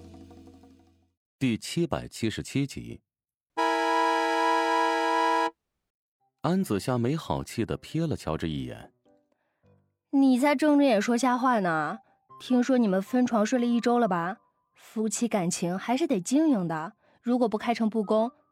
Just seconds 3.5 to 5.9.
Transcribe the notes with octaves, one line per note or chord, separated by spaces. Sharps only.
E4 A#4 G#5 B5